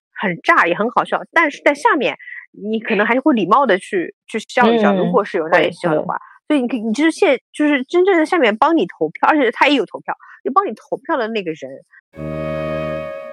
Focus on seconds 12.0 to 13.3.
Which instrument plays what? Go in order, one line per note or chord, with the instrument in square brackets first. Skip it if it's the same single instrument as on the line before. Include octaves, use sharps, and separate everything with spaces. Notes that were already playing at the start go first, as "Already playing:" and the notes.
[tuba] D#2 [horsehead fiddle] C#5 D#5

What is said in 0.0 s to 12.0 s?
很炸也很好笑，但是在下面你可能还是会礼貌的去去笑一笑，如果是有那里笑的话。所以你你就是现就是真正的下面帮你投票，而且他也有投票，就帮你投票的那个人，